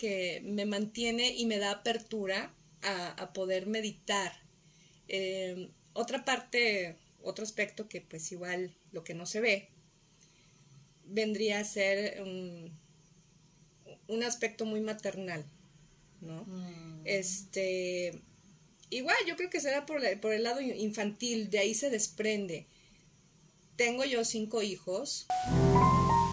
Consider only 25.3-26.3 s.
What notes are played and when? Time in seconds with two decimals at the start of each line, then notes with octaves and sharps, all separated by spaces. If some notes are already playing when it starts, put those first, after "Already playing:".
Already playing: F#5
25.46 G1 F2 C3 E3 G3
25.75 B5
25.81 C6
26.09 A#5